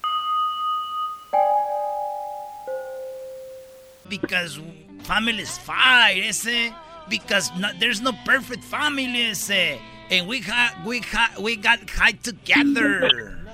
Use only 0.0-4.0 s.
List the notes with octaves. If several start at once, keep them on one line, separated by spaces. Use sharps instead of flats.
D#6
D5 G5 G#5
C5